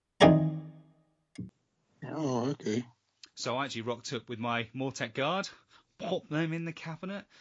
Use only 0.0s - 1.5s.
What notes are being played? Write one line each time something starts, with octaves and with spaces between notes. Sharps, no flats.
F2 D#3 E3 G#4 D5 A#5